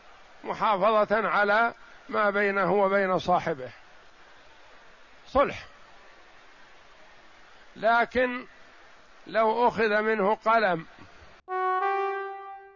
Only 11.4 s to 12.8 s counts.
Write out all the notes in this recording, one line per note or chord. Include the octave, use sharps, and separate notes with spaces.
F#4
G4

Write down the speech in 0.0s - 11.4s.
محافظة على ما بينه وبين صاحبه. صلح. لكن لو أخذ منه قلم